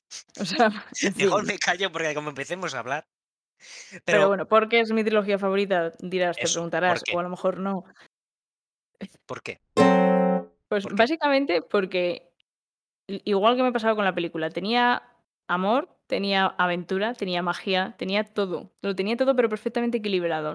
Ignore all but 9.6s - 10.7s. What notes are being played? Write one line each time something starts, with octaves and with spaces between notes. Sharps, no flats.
F#3 C4 A4 C5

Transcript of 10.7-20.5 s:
Pues ¿Por qué? básicamente porque igual que me pasaba con la película, tenía amor, tenía aventura, tenía magia, tenía todo. Lo tenía todo, pero perfectamente equilibrado.